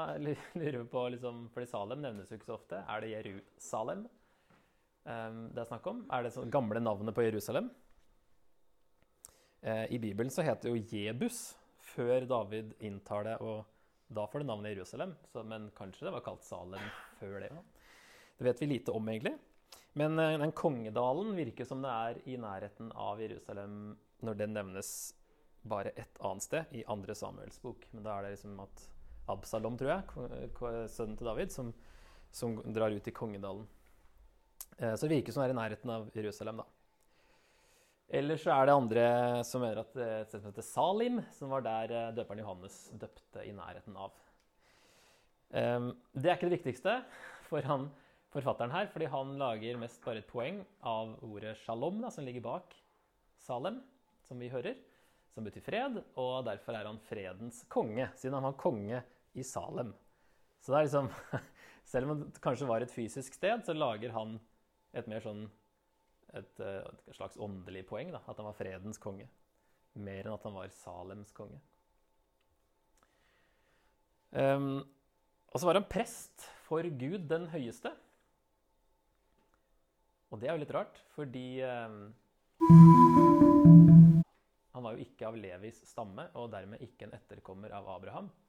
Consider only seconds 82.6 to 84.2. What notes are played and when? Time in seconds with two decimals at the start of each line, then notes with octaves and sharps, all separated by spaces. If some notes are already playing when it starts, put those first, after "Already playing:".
Already playing: E4
82.69 E3
82.94 B3
83.16 D4
83.41 D4
83.65 E3
83.88 E3